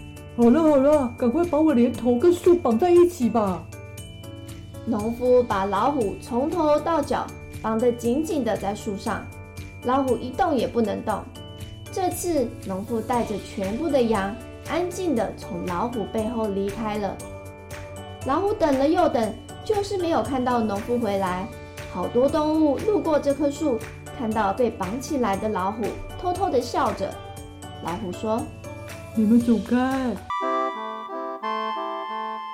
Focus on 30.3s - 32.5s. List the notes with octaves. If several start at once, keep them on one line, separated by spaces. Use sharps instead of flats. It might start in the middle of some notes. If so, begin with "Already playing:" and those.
Already playing: B5 D6
C4 E4 G4
A3
C4 E4 G4
A3 A5 C6
E4 G4
A3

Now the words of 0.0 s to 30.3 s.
好了好了，赶快把我连头跟树绑在一起吧。农夫把老虎从头到脚绑得紧紧的在树上，老虎一动也不能动。这次农夫带着全部的羊，安静的从老虎背后离开了。老虎等了又等，就是没有看到农夫回来。好多动物路过这棵树。看到被绑起来的老虎，偷偷地笑着。老虎说：“你们走开，